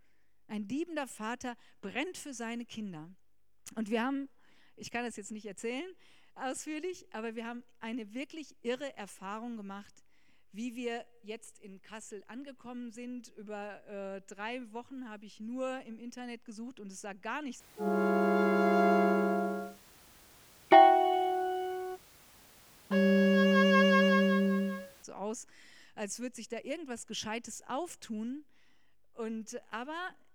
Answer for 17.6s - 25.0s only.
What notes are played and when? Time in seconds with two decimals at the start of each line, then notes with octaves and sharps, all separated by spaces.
17.79 G3 E4 F4 G#4 C#5 F5
20.72 E4 F#4 E5 F#5 G5
22.92 G3 C#5